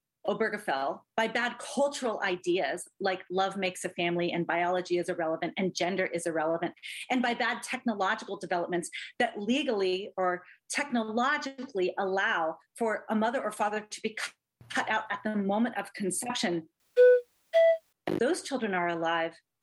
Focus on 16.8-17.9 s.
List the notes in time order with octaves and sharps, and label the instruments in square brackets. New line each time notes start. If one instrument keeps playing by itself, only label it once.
[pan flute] B4
E5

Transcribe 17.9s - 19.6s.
Those children are alive,